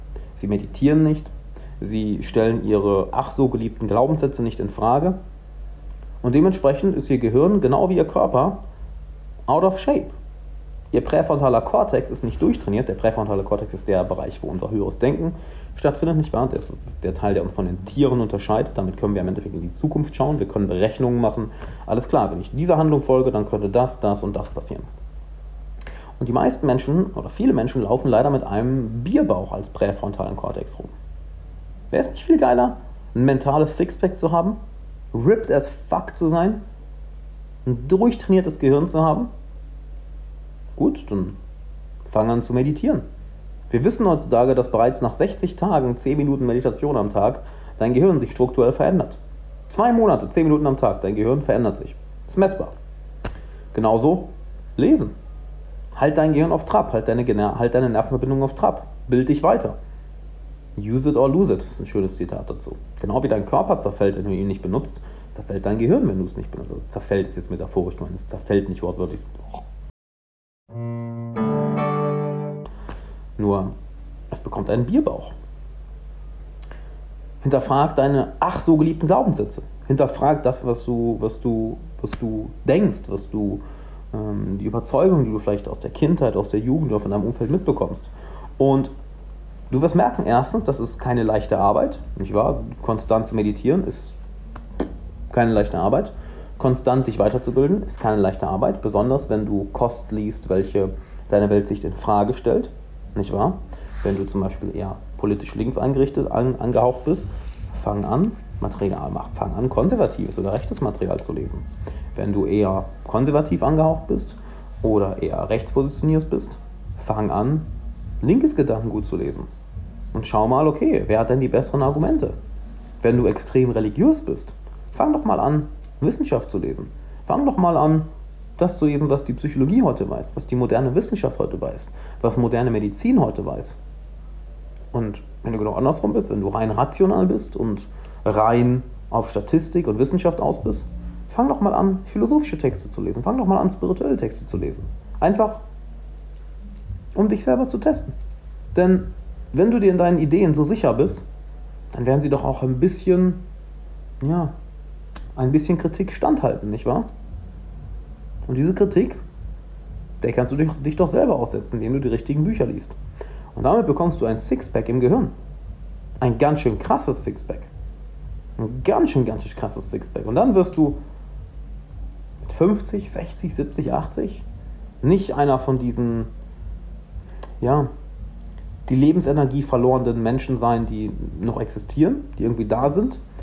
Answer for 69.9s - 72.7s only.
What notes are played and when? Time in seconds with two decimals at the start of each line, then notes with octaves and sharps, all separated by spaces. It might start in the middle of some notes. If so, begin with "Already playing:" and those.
70.71 A#2
71.36 A2 D3 G3
71.77 F#4 A4 D5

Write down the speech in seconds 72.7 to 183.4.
Nur, es bekommt einen Bierbauch. Hinterfrag deine ach so geliebten Glaubenssätze. Hinterfrag das, was du, was du, was du denkst, was du, ähm, die Überzeugung, die du vielleicht aus der Kindheit, aus der Jugend oder von deinem Umfeld mitbekommst. Und du wirst merken, erstens, das ist keine leichte Arbeit, nicht wahr? Konstant zu meditieren ist keine leichte Arbeit. Konstant dich weiterzubilden ist keine leichte Arbeit, besonders wenn du Kost liest, welche deine Weltsicht in Frage stellt nicht wahr? Wenn du zum Beispiel eher politisch links angerichtet, an, angehaucht bist, fang an, Material, fang an, konservatives oder rechtes Material zu lesen. Wenn du eher konservativ angehaucht bist oder eher rechts positioniert bist, fang an, linkes Gedankengut zu lesen. Und schau mal, okay, wer hat denn die besseren Argumente? Wenn du extrem religiös bist, fang doch mal an, Wissenschaft zu lesen. Fang doch mal an, das zu lesen, was die Psychologie heute weiß, was die moderne Wissenschaft heute weiß, was moderne Medizin heute weiß. Und wenn du genau andersrum bist, wenn du rein rational bist und rein auf Statistik und Wissenschaft aus bist, fang doch mal an, philosophische Texte zu lesen. Fang doch mal an, spirituelle Texte zu lesen. Einfach, um dich selber zu testen. Denn wenn du dir in deinen Ideen so sicher bist, dann werden sie doch auch ein bisschen, ja, ein bisschen Kritik standhalten, nicht wahr? Und diese Kritik, der kannst du dich, doch selber aussetzen, indem du die richtigen Bücher liest. Und damit bekommst du ein Sixpack im Gehirn. Ein ganz schön krasses Sixpack. Ein ganz schön, ganz schön krasses Sixpack. Und dann wirst du mit 50, 60, 70, 80 nicht einer von diesen, ja, die Lebensenergie verlorenen Menschen sein, die noch existieren, die irgendwie da sind,